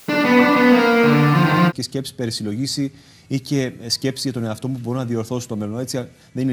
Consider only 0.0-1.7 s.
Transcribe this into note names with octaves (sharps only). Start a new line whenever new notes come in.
D4
B3
D4
B3
A#3
D3
F3
D#3
F3